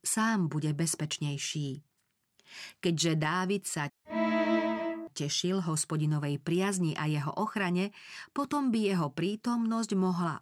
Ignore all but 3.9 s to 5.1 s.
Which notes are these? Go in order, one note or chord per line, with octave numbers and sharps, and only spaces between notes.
A3 D#4 E4